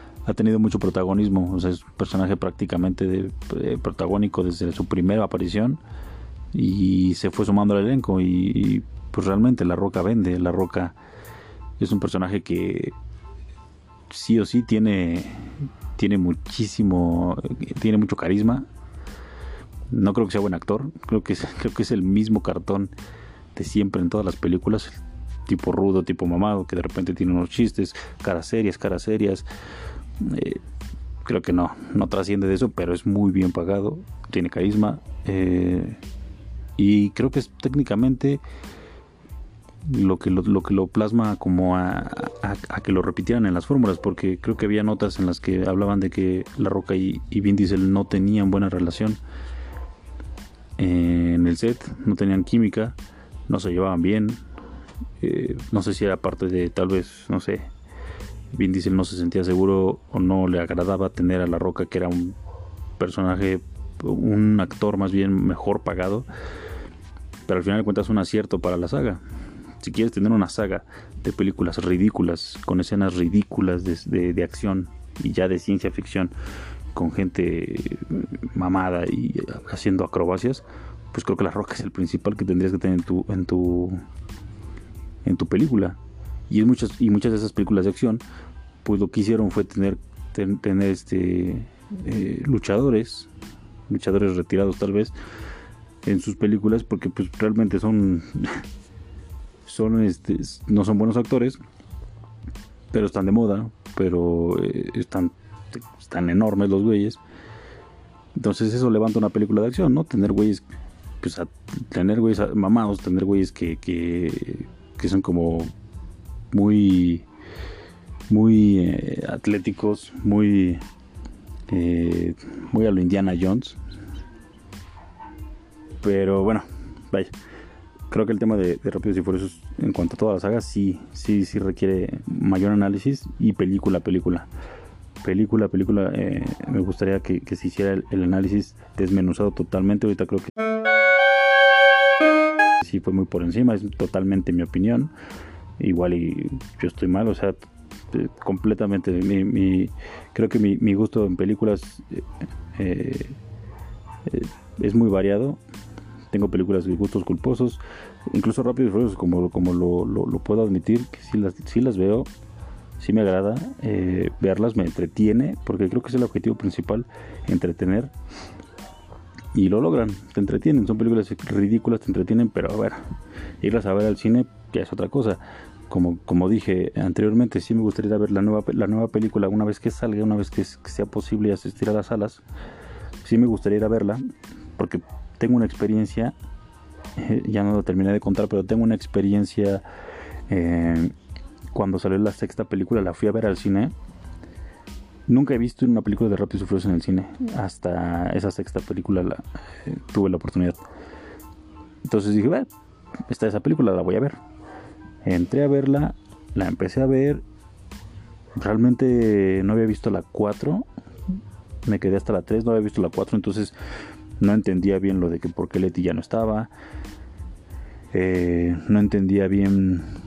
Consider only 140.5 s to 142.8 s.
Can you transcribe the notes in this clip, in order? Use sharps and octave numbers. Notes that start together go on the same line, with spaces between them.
A3
C#5 F#5
G5
D#4
G#5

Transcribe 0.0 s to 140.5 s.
ha tenido mucho protagonismo. O sea, es un personaje prácticamente eh, protagónico desde su primera aparición y se fue sumando al elenco y, pues realmente La Roca vende. La Roca es un personaje que sí o sí tiene tiene muchísimo tiene mucho carisma no creo que sea buen actor, creo que creo que es el mismo cartón de siempre en todas las películas, tipo rudo, tipo mamado, que de repente tiene unos chistes, caras serias, caras serias. Eh, creo que no, no trasciende de eso, pero es muy bien pagado, tiene carisma. Eh, y creo que es técnicamente lo que lo, que lo plasma como a, que lo repitieran en las fórmulas, porque creo que había notas en las que hablaban de que La Roca y, y Vin Diesel no tenían buena relación en el set, no tenían química, no se llevaban bien. Eh, no sé si era parte de tal vez, no sé, Vin Diesel no se sentía seguro o no le agradaba tener a La Roca, que era un personaje, un actor más bien mejor pagado. Pero al final de cuentas un acierto para la saga. Si quieres tener una saga de películas ridículas, con escenas ridículas de acción y ya de ciencia ficción, con gente mamada y haciendo acrobacias, pues creo que la roca es el principal que tendrías que tener en tu en tu en tu película. Y muchas y muchas de esas películas de acción, pues lo que hicieron fue tener tener este eh, luchadores, luchadores retirados tal vez en sus películas porque pues realmente son son este no son buenos actores, pero están de moda, pero eh, están están enormes los güeyes. Entonces eso levanta una película de acción, ¿no? Tener güeyes, pues tener güeyes mamados, tener güeyes que, que son como muy, muy eh, atléticos, muy, eh, muy a lo Indiana Jones. Pero bueno, vaya. Creo que el tema de, Rápidos y Furiosos en cuanto a todas las sagas sí, sí, sí requiere mayor análisis y película película película película eh, me gustaría que, se hiciera el, análisis desmenuzado totalmente ahorita creo que